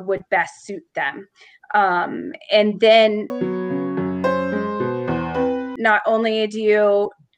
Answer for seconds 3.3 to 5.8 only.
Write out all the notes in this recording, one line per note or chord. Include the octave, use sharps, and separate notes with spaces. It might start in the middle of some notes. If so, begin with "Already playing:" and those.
Already playing: B3 C#5
F#3
C#3
F#2
C#4 C5
G#3
B2
E2
C4 B4